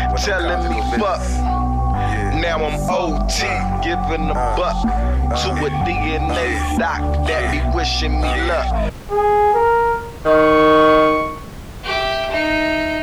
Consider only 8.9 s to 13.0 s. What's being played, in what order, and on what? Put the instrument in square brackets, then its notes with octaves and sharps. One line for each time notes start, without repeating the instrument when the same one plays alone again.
[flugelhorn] G#4
A#4
[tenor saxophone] D#3 [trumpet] C#6
[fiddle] G4 E5
D#4 E5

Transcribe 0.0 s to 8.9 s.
telling me fuck. Now I'm OT, giving a buck to a DNA doc that be wishing me luck.